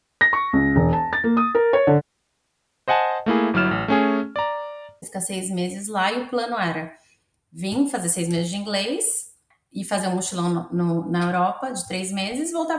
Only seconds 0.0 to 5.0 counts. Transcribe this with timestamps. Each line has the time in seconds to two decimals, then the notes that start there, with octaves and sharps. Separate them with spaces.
0.21 A#6
0.33 C#6
0.53 C#2
0.76 E1
0.93 A5
1.13 A6
1.24 A#3
1.37 D#6
1.55 A#4
1.73 C#5
1.87 D3
2.88 C5 D#5 F#5 G#5 A5
3.26 A3 A#3 E4 G#4
3.54 G1 F#3 E4 F6 E7
3.71 A1
3.88 A3 C#4 G#4
4.36 D5 A#5